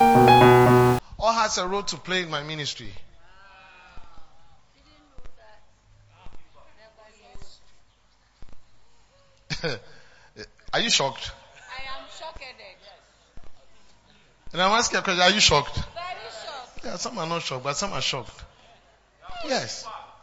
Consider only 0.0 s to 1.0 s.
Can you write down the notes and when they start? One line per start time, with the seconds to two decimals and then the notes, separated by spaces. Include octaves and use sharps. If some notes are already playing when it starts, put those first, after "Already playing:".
Already playing: A#3 G5
0.15 B2
0.28 G#5
0.41 B2
0.66 B2